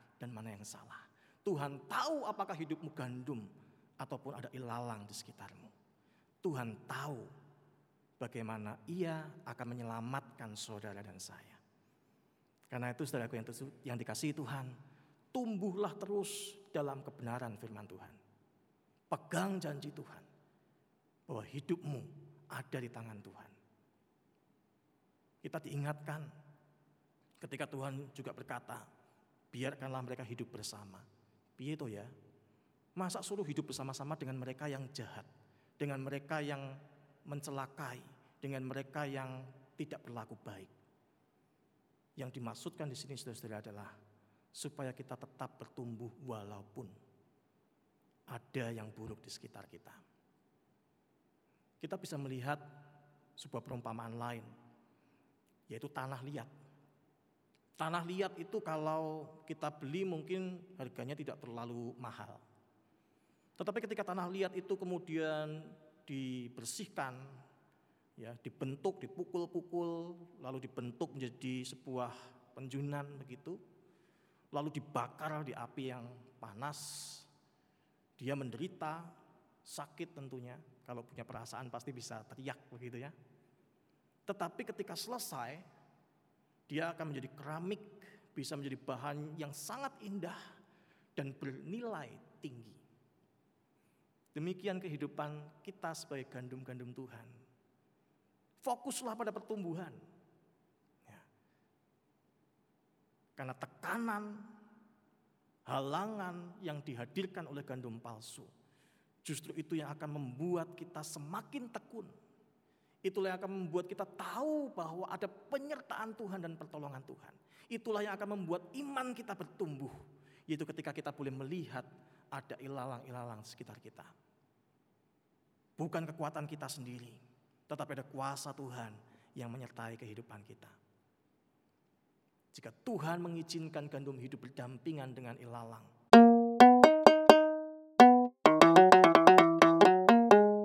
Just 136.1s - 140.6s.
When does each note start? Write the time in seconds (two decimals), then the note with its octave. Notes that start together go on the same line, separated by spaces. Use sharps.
136.13 A#3
136.60 B3
136.84 D#4
137.06 D#4
137.29 D#4
138.00 B3
138.46 D#3
138.61 E3
138.76 F#3
138.92 F#3
139.04 E3
139.15 E3
139.27 F#3
139.38 E3
139.62 E3
139.81 G#3
139.85 F#3
140.09 A#3
140.31 G#3